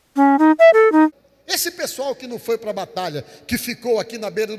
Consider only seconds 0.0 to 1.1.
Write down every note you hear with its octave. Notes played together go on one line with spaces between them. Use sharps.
C#4
D#4
E5
A4
D#4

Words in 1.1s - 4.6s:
Esse pessoal que não foi para a batalha, que ficou aqui na beira